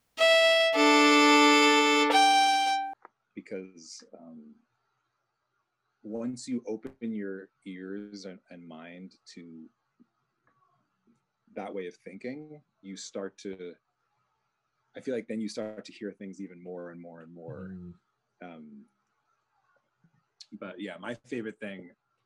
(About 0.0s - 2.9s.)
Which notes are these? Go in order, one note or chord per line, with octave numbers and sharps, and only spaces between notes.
E5
D4 A4
G5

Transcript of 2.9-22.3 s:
because um, once you open your ears and, and mind to that way of thinking you start to i feel like then you start to hear things even more and more and more Mm, um, but yeah my favorite thing